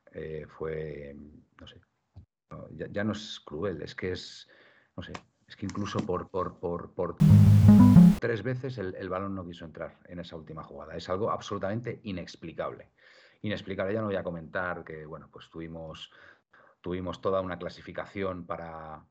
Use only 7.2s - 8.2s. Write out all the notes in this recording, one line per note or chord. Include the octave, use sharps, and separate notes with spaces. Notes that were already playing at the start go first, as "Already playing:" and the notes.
Already playing: D#3 G3
G#2
G#2
G#2
G#3
G#2 G3 B3
F3 G#3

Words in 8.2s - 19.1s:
tres veces el, el balón no quiso entrar en esa última jugada. Es algo absolutamente inexplicable inexplicable. Ya no voy a comentar que, bueno, pues tuvimos, tuvimos toda una clasificación para,